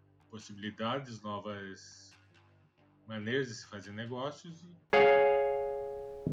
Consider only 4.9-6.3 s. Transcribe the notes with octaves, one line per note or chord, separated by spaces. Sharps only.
G#4 C#5 F5 F#5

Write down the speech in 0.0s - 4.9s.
possibilidades, novas maneiras de se fazer negócios